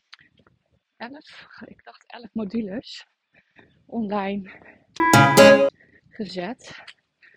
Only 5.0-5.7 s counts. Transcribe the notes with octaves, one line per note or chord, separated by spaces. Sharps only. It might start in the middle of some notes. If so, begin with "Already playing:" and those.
Already playing: E4
C#3
G#3 C#4 G#4